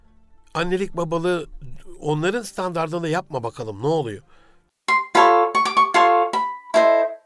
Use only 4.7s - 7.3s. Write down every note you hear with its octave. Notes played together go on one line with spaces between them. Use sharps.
C6
F4 A4 C#5 B5
C#6
D6
C#6
F4 A4 C#5 C6
B5
E4 A4 C5 D#5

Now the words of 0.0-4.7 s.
Annelik babalığı onların standartında yapma bakalım ne oluyor.